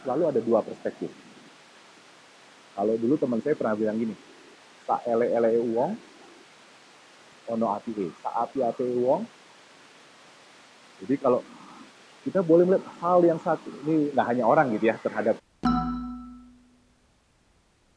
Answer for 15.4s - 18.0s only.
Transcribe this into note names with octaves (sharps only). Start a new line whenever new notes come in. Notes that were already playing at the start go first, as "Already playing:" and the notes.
A1 B3 E6